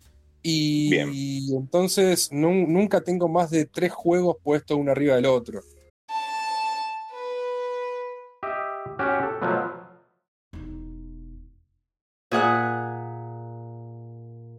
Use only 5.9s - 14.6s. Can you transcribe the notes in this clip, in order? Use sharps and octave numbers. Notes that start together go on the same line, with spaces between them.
A5
B4
G4 D#5 E5
C#4 F#4 G4
A4
B2 F3 F#3 A3 B3
E1 D#4
A#2 G#4 F#5 F#6